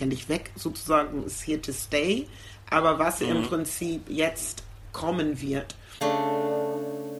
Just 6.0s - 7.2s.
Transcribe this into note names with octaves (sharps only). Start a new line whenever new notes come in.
C#3 A3 D4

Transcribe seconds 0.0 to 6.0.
ja nicht weg, sozusagen ist here to stay, aber was mhm. im Prinzip jetzt kommen wird.